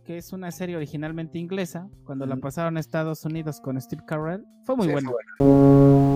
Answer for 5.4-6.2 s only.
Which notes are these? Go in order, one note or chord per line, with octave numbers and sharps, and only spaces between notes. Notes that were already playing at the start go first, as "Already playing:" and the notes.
Already playing: C#3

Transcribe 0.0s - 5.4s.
Que es una serie originalmente inglesa. Cuando la pasaron a Estados Unidos con Steve Carell, fue muy Sí, buena. fue buena.